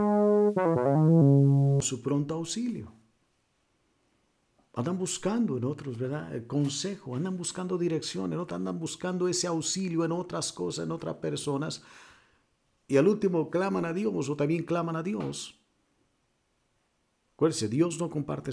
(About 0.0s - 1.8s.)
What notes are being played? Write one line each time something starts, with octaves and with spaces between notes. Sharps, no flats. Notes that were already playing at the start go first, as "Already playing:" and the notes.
Already playing: G#3
F#3
E3
B2
C#3
D#3
E3
C#3